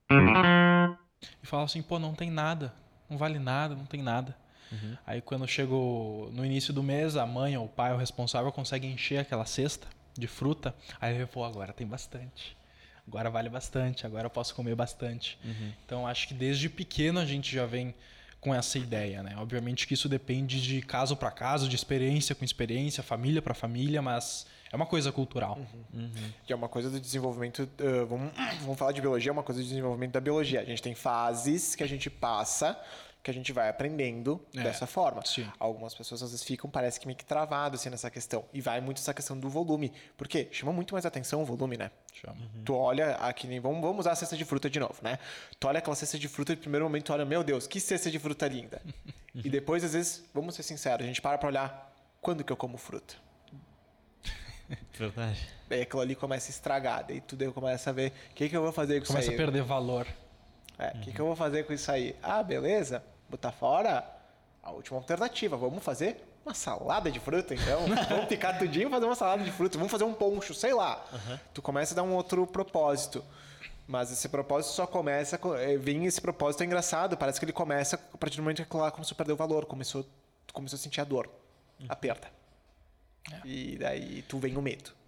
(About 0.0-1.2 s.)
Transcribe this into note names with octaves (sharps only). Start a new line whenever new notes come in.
C#3
F#2
A2
F#3
F3